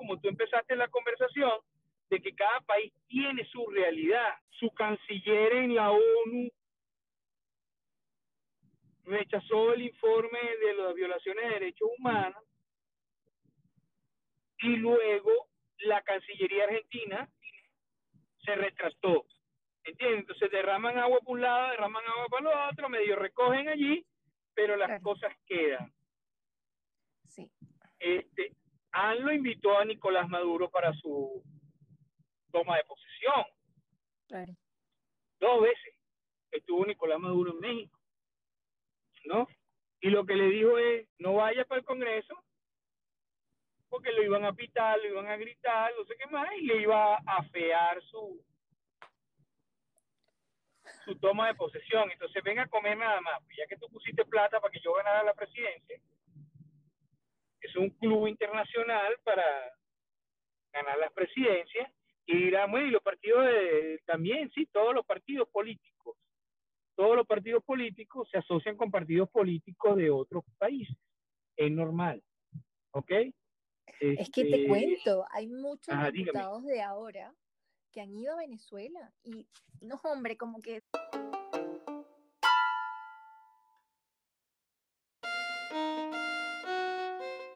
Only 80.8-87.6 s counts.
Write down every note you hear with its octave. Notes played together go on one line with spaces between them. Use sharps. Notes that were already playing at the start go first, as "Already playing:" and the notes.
E5
A3 C#4 G#4
G4
D#3 F3 E5
D4
A5 B5 F6
F5
D#4
F5
F#4
C5